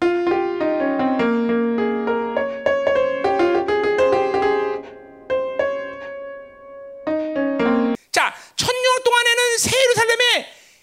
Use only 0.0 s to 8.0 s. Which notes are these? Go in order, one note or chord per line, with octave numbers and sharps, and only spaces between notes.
F4
F4
G4
D#4
C#4
C4
A#3
A#3
G#4
A#4
C#5
C#5
C#5
C5
G4
F4
G4
G#4
G#4
C5
G4
G4
G#4
C5
C#5
D#4
C#4
A#3
C4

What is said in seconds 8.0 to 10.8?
자, 천년 동안에는 새 예루살렘에